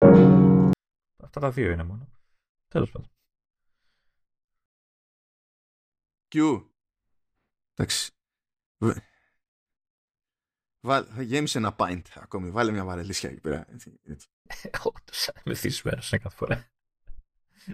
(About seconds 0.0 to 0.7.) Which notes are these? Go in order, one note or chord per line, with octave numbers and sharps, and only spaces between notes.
D#2 C#3 F#3 A#4 C#5